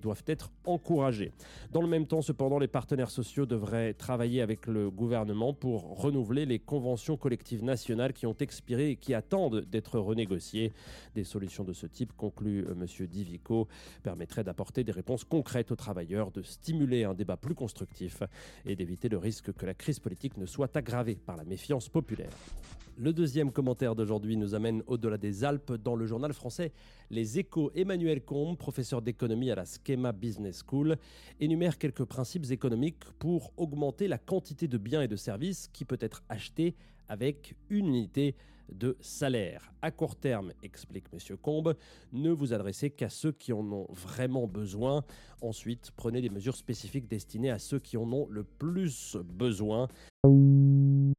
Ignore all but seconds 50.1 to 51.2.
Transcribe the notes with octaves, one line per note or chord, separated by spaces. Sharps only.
C#3